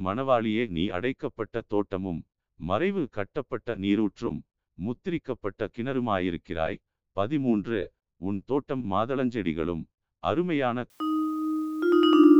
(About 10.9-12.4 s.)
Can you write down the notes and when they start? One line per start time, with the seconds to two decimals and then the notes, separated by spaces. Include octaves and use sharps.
11.00 D#4
11.82 F4
11.92 D#4
12.03 D#4
12.13 D4
12.24 D#4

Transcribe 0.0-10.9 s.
மணவாளியே நீ அடைக்கப்பட்ட தோட்டமும் மறைவு கட்டப்பட்ட நீரூற்றும் முத்திரிக்கப்பட்ட கிணறுமாயிருக்கிறாய். பதிமூன்று உன் தோட்டம் மாதளஞ்செடிகளும் அருமையான